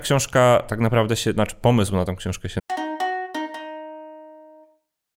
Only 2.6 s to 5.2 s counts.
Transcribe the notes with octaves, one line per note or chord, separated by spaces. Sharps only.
F#4
D#4
F#4
D#4
D#4